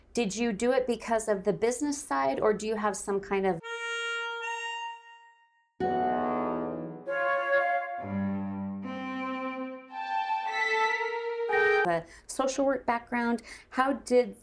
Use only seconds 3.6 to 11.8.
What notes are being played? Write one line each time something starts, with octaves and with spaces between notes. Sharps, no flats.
A#4
A#5
B1 E2 F#4
F4 C#5
F5
G2
C4
G5 A5
A4 B6
A#4
G#4 A4 G5 G#5 A#6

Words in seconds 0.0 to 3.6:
did you do it because of the business side or do you have some kind of